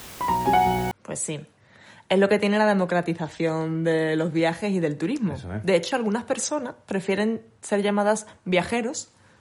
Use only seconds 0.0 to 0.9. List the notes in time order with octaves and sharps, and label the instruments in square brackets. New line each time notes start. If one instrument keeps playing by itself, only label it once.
[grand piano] B5
B1 A#5
F#3 G#5
F#5
B1